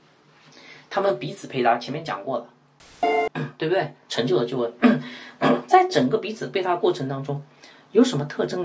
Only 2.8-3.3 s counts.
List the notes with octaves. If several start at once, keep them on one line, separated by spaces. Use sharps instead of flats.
D4 F4 A4 F5